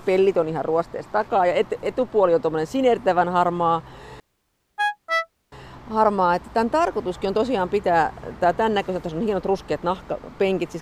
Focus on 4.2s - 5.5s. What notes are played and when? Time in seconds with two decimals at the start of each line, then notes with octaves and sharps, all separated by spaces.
4.79 G#5
5.10 E5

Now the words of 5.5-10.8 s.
harmaa. Että tämän tarkoituskin on tosiaan pitää tämä tämän näköiset, tässä on hienot ruskeat nahkapenkit, siis